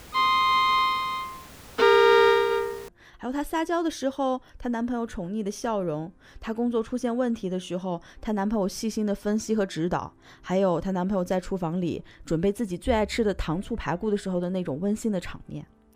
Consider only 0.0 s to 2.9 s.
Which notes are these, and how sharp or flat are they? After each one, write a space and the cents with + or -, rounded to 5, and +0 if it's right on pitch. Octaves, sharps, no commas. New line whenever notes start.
C6 +0 D#6 +0
G4 +45 A#4 -5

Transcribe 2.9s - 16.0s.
还有她撒娇的时候，她男朋友宠溺的笑容，她工作出现问题的时候，她男朋友细心的分析和指导，还有她男朋友在厨房里准备自己最爱吃的糖醋排骨的时候的那种温馨的场面。